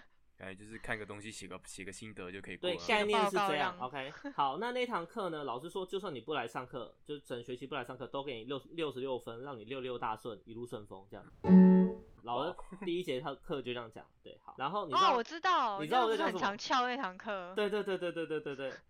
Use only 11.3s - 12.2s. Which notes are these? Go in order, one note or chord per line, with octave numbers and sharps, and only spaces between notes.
F#3 A3 C#4 A4